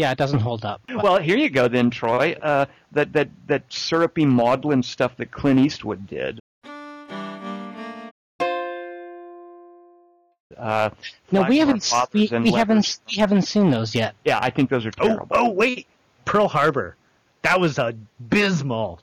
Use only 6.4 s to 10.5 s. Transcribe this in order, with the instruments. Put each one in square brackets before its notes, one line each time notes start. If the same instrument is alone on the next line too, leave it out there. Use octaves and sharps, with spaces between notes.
[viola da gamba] D4
E3 G3 D4
G3 A#3 D4
A3 A#3
[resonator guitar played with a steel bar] F4 C5